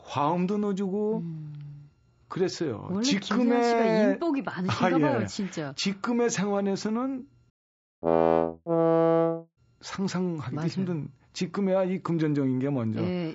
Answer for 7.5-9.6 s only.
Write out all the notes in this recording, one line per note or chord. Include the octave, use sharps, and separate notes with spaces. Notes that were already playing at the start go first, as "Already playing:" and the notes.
E2
E3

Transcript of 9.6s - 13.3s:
상상하기도 맞아요. 힘든 지금에야 이 금전적인 게 먼저 예,